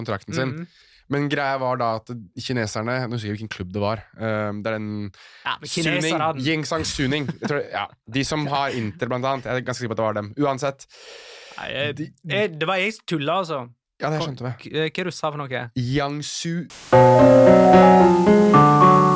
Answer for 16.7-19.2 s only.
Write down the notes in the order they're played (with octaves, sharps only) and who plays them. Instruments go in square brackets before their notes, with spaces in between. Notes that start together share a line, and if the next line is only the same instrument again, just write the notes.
[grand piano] B2 [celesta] C5
[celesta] D#5
[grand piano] C4 [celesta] D5
[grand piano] F#3 [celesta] D#5
[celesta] F#5
[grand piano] F#3
[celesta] G#5
[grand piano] F3
G#3
[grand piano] D3 [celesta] D6
[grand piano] F#3 [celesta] C#6